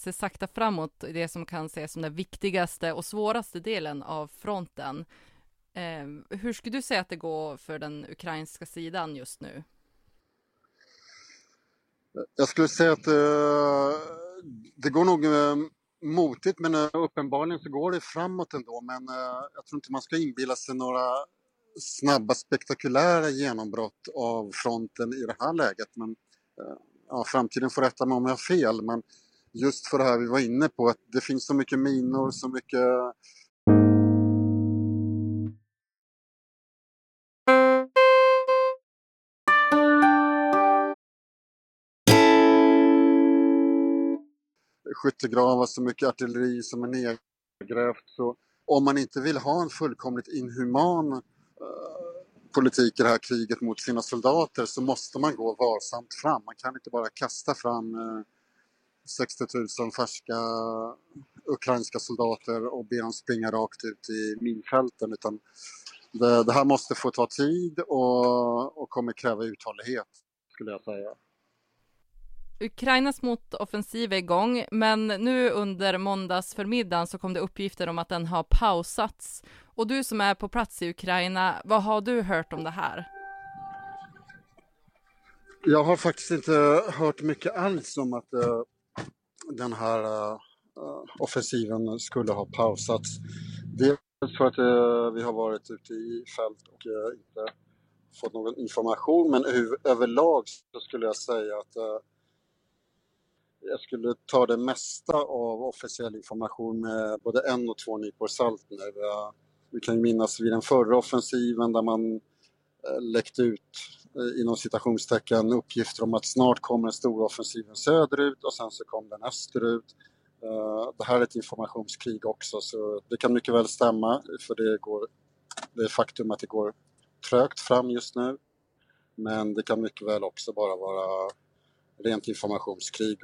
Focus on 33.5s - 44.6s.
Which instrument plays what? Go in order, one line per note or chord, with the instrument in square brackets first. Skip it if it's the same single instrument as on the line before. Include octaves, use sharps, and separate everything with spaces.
[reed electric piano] G#2 A#3 D#4
[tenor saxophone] C4
C5
C5
[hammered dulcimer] D5
D4
G5
G4
[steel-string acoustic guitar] C#4 E4 A4